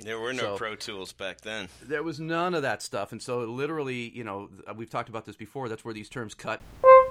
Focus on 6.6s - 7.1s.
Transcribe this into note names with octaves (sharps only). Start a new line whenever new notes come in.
C5